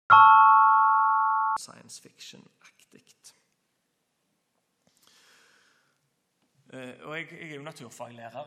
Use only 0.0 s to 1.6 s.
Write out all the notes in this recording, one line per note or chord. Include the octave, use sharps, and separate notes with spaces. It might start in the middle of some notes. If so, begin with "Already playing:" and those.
A5 C#6 E6 F6